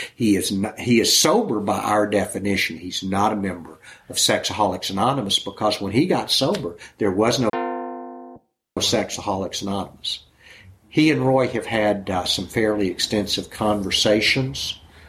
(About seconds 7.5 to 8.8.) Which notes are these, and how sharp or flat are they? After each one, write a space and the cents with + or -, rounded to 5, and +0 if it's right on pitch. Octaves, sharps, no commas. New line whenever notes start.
C4 -45 F4 +0 A#4 -30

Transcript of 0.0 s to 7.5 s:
He is not, he is sober by our definition. He's not a member of Sexaholics Anonymous because when he got sober, there was no